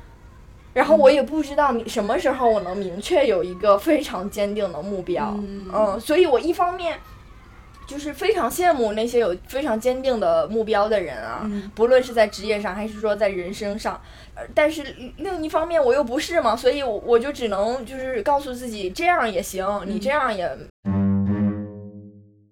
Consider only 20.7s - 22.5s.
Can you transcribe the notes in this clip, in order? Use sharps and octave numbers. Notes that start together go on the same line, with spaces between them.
G2
G#2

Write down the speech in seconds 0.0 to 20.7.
然后我也不知道你什么时候我能明确有一个非常坚定的目标，嗯所以我一方面就是非常羡慕那些有非常坚定的目标的人啊，嗯。不论是在职业上还是说在人生上，呃，但是另一方面我又不是嘛，所以我我就只能就是告诉自己这样也行，你这样也